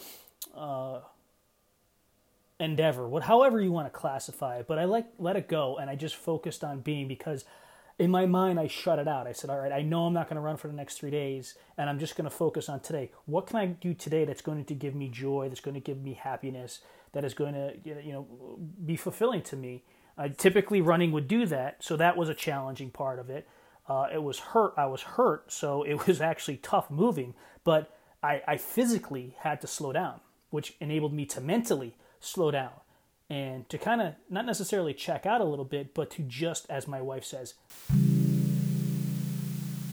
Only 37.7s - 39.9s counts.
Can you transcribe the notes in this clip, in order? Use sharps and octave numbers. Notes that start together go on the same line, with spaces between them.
C#3 E3 G3